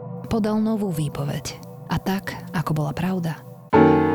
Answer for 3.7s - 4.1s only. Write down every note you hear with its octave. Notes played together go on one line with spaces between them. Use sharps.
F#2 D#3 A#3 A4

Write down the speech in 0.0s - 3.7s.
Podal novú výpoveď a tak, ako bola pravda,